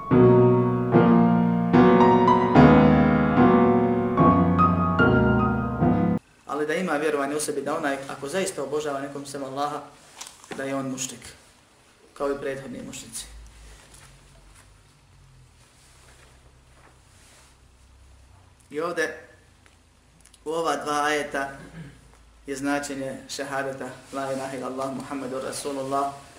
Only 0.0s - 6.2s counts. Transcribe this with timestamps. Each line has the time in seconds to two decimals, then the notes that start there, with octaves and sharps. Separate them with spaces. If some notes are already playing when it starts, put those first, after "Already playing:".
Already playing: C#6
0.11 B2 F#3 A#3
0.92 A#2 F3 A#3
1.73 A#2 F#3 B3
2.00 A#5
2.28 B5
2.55 D#2 C#3 G#3 B3
3.36 A#2 F#3 B3
4.17 F#2 F3 B3 C#6
4.59 D#6
4.99 C#2 B2 A#3 F6
5.39 D#6
5.80 G#2 F3 B3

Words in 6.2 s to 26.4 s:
Ali da ima vjerovanje u sebi da onaj, ako zaista obožava nekom sem Allaha, da je on mušnik, kao i prethodni mušnici. I ovdje u ova dva ajeta je značenje šehadeta La ilaha illallah Muhammedu Rasulullah